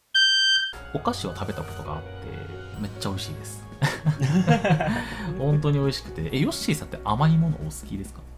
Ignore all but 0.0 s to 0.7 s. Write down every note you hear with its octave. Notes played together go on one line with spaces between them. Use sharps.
G6